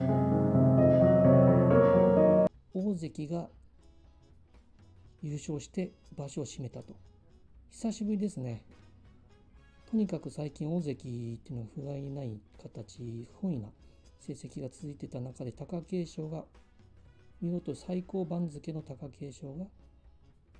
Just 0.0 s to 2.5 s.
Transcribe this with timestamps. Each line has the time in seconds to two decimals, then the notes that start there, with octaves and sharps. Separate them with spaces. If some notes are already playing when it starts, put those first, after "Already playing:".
Already playing: F#2 C3
0.09 G#3
0.32 D#3
0.55 C3
0.78 F2 D#5
1.01 F#3 D#5
1.24 C3 C#5
1.47 F2 C#5
1.70 A#3 C#5
1.94 F#3
2.16 D#3 D#5